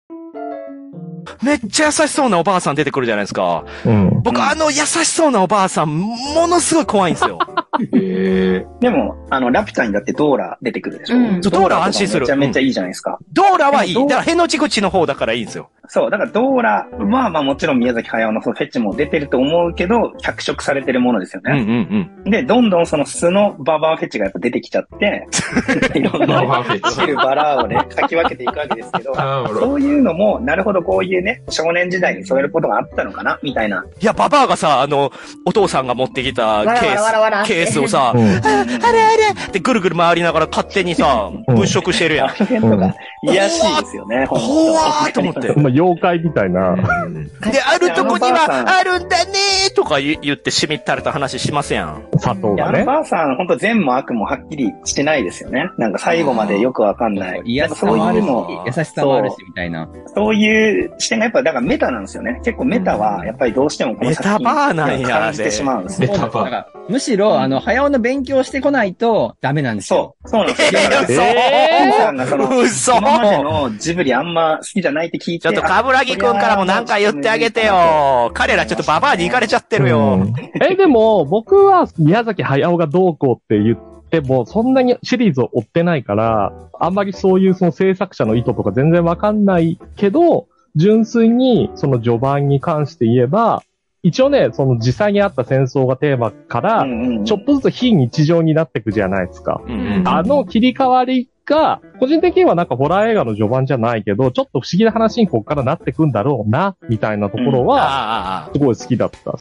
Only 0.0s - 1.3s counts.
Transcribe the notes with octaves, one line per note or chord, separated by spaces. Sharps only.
E4
D4 A4 E5 F5
C#5 E5
C#4
D#3 F3